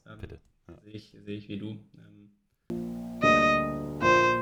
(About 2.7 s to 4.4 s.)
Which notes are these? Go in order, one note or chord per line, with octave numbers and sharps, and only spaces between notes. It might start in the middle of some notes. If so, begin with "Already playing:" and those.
Already playing: A#1 A#2 F3 A#3
D2 D3 G3 A#3 D#5
A#1 A#2 F3 A#3 C5